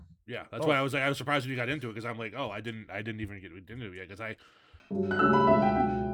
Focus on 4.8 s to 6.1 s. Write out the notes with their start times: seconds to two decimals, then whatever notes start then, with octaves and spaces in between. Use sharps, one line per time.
4.91 G2 F#3
5.11 F#6
5.19 D2 C#3 G3 E6
5.33 B5
5.47 C#2 B2 F#3 E5
5.62 G5
5.75 C#2 B2 F#3 G5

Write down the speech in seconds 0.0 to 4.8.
Yeah, that's Oh. why I was like, I was surprised when you got into it because I'm like, oh, I didn't, I didn't even get into it yet because I,